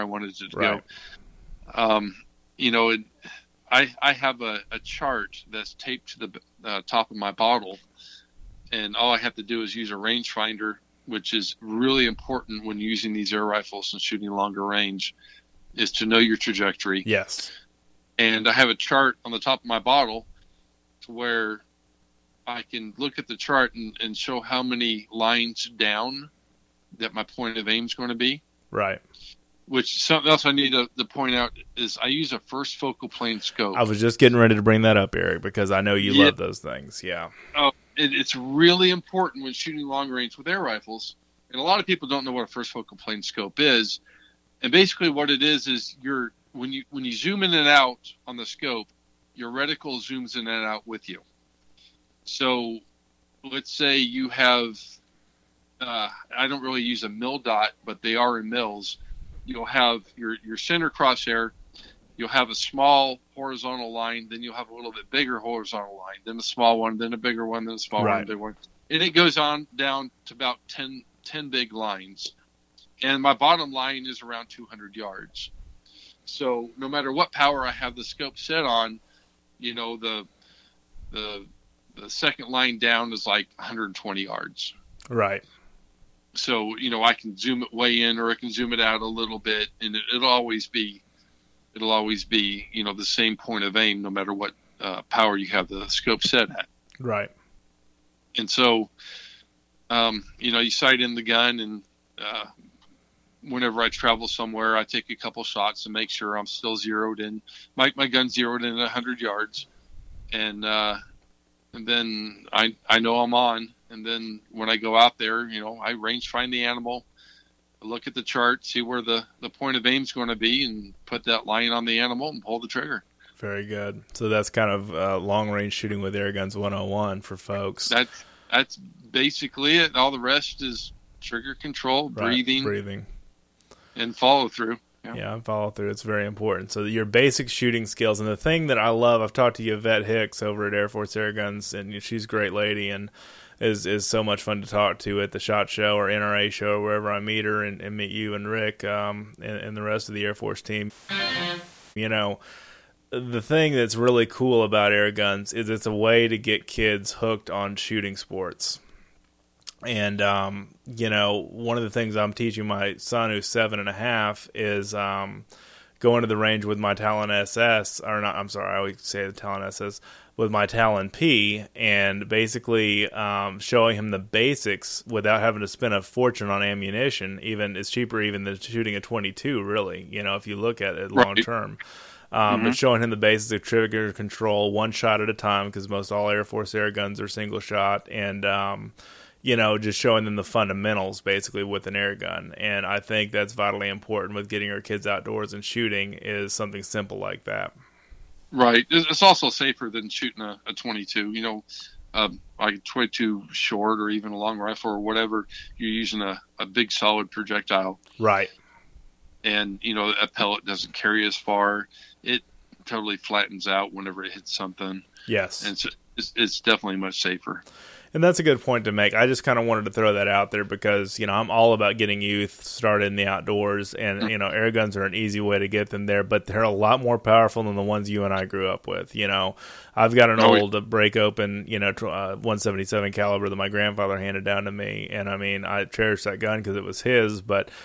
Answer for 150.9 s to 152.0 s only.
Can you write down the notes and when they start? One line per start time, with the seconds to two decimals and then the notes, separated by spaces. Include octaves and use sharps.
151.11 G3
151.19 F4
151.27 C4
151.36 F3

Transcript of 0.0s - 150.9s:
wanted it to Right. go. Um, you know, it, I I have a, a chart that's taped to the uh, top of my bottle, and all I have to do is use a rangefinder, which is really important when using these air rifles and shooting longer range, is to know your trajectory Yes. and I have a chart on the top of my bottle where I can look at the chart and, and show how many lines down that my point of aim is going to be. Right. Which something else I need to, to point out is I use a first focal plane scope. I was just getting ready to bring that up, Eric, because I know you Yeah. love those things. Yeah. Oh, it, it's really important when shooting long range with air rifles. And a lot of people don't know what a first focal plane scope is. And basically, what it is is you're when you when you zoom in and out on the scope, your reticle zooms in and out with you. So let's say you have, uh, I don't really use a mil dot, but they are in mils. You'll have your, your center crosshair, you'll have a small horizontal line, then you'll have a little bit bigger horizontal line, then a small one, then a bigger one, then a small Right. one, big one. And it goes on down to about 10, 10 big lines. And my bottom line is around 200 yards. So no matter what power I have the scope set on, you know, the, the, the second line down is like 120 yards. Right. So, you know, I can zoom it way in or I can zoom it out a little bit and it, it'll always be, it'll always be, you know, the same point of aim no matter what uh, power you have the scope set at. Right. And so, um, you know, you sight in the gun and, uh, whenever I travel somewhere, I take a couple shots to make sure I'm still zeroed in. My, my gun zeroed in at 100 yards. And, uh, and then I, I know I'm on. And then when I go out there, you know, I range find the animal, look at the chart, see where the, the point of aim is going to be, and put that line on the animal and pull the trigger. Very good. So that's kind of uh, long range shooting with air guns 101 for folks. That's that's basically it. All the rest is trigger control, Right, breathing, breathing. And follow through. Yeah. Yeah, and follow through. It's very important. So your basic shooting skills, and the thing that I love, I've talked to Yvette Hicks over at Air Force Air Guns, and she's a great lady, and is is so much fun to talk to at the Shot Show or NRA show or wherever I meet her and, and meet you and Rick um, and, and the rest of the Air Force team.